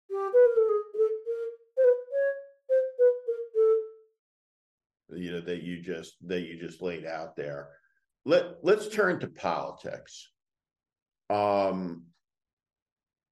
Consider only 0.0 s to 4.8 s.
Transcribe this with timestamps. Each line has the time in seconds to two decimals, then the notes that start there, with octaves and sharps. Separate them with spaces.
0.11 G4
0.33 B4
0.45 A#4
0.56 A4
0.69 G#4
0.94 G#4
0.97 A4
1.26 A#4
1.77 C5
1.84 B4
2.12 C#5
2.69 C5
2.99 B4
3.27 A#4
3.55 A4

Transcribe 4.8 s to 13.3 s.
you know that you just that you just laid out there. Let Let's turn to politics. Um,